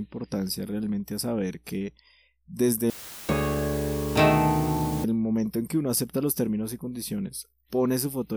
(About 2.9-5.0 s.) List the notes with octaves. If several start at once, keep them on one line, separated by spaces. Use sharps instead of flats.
D2 G#4 C#5
B2 D#3 A3 A5 E6